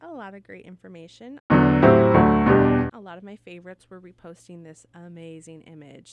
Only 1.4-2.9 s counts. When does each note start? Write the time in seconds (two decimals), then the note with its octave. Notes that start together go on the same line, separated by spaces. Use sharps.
1.50 E2 D3 F#3
1.82 A2 F#3 C4 E4 G4
2.14 D2 D3 F#3 A3
2.46 E2 B2 G3 D4 G4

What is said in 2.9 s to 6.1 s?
A lot of my favorites were reposting this amazing image.